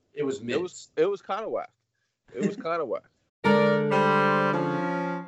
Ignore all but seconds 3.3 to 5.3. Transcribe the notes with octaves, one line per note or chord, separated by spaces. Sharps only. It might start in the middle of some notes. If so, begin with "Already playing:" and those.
D3 G#3 A4 A#4 D5
G3 C5
F3 C#4